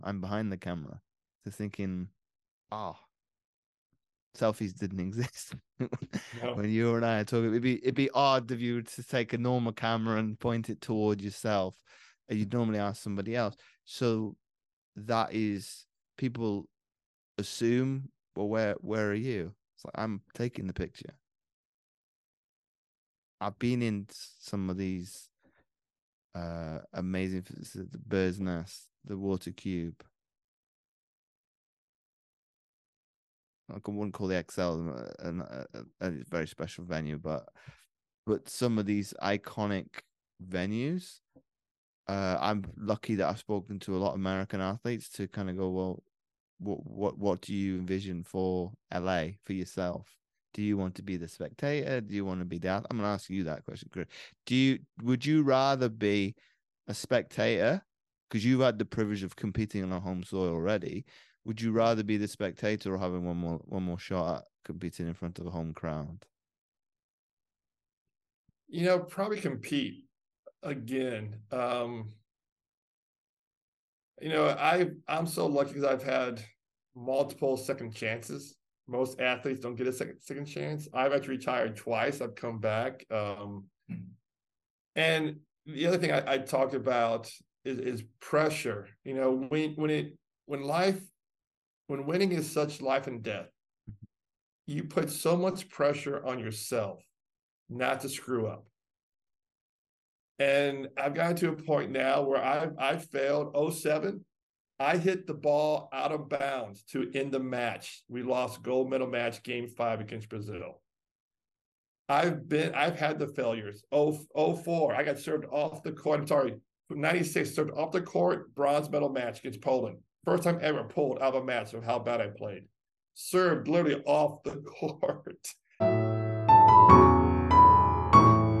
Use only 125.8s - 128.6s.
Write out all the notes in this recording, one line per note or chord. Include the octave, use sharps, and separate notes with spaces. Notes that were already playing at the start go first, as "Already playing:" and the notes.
Already playing: A2 F#3 E5
A5
B5
E2 C#3 F#3 C#6
B5
A2 E3 C#6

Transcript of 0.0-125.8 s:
I'm behind the camera. So thinking, ah, oh, selfies didn't exist no. when you and I are talking. It'd be it'd be odd of you were to take a normal camera and point it toward yourself. And you'd normally ask somebody else. So that is people assume, well, where where are you? It's like I'm taking the picture. I've been in some of these uh amazing the bird's nest, the water cube. I wouldn't call the a, a, very special venue, but but some of these iconic venues, uh, I'm lucky that I've spoken to a lot of American athletes to kind of go, well, what what what do you envision for LA for yourself? Do you want to be the spectator? Do you want to be the? I'm going to ask you that question, Chris. Do you would you rather be a spectator because you've had the privilege of competing on a home soil already? Would you rather be the spectator or having one more one more shot at competing in front of a home crowd? You know, probably compete again. Um, you know, I I'm so lucky because I've had multiple second chances most athletes don't get a second second chance. I've actually retired twice. I've come back. Um, and the other thing I, I talked about is, is, pressure. You know, when when it when life when winning is such life and death, you put so much pressure on yourself not to screw up. And I've gotten to a point now where I've I failed 07 I hit the ball out of bounds to end the match. We lost gold medal match game five against Brazil. I've been I've had the failures. Oh, oh four. I got served off the court. I'm sorry, 96 served off the court, bronze medal match against Poland. First time ever pulled out of a match of how bad I played. Served literally off the court.